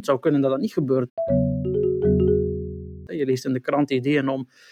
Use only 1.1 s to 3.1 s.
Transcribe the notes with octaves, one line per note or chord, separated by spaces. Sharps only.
E5
E2 C#3 F#3 B3 C#5
F#4
G#4
F#4
E2 C#3 F#3 B3 G#4
F#4
G#4